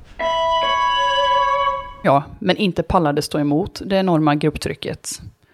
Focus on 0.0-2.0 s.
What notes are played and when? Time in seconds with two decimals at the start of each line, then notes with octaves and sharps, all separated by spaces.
0.20 E5 B5
0.63 C#5